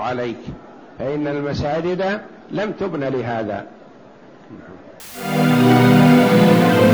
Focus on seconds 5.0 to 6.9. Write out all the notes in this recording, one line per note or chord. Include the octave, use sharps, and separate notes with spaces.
D#3 G3 B3 F5
B2 G3 B3 D#4 F#5
D#3 G3 B3 F5
A#2 F3 G#3 B3 D4 B4
G#2 F3 A3 C5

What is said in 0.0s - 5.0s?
عليك. فإن المساجد لم تبن لهذا.